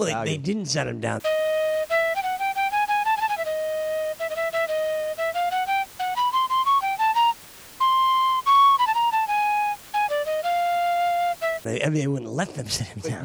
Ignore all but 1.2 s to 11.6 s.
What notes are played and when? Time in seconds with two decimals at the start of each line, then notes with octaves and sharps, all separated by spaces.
1.24 D#5
1.90 E5
2.16 G5
2.23 F#5
2.39 G5
2.55 G5
2.72 G#5
2.88 G#5
3.05 A5
3.17 G#5
3.21 A5
3.29 G#5
3.38 E5
3.46 D#5
4.20 E5
4.30 D#5
4.36 E5
4.53 E5
4.68 D#5
5.18 E5
5.34 F5
5.51 F#5
5.67 G5
5.99 F#5
6.16 B5
6.33 C6
6.50 C6
6.66 C#6
6.82 G5
6.99 A5
7.15 A#5
7.80 C6
8.46 C#6
8.79 B5
8.87 A5
8.95 A#5
9.12 A5
9.28 G#5
9.94 G#5
10.10 D5
10.26 D#5
10.44 F5
11.42 E5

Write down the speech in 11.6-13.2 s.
They, I mean, they wouldn't let them sit him down.